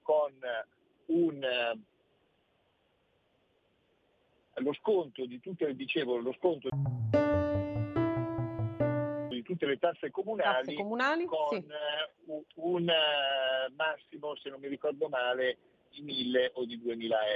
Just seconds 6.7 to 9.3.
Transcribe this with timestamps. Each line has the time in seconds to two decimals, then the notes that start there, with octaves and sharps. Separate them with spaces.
6.72 C#3
6.86 B2
7.00 A2
7.13 G2 D4
7.33 F#2
7.55 G2
7.76 A2
7.96 B2 E4
8.17 B2
8.38 B2
8.59 A2
8.80 B2 D4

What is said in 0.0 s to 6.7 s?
con un, eh, lo sconto di tutte, dicevo, lo sconto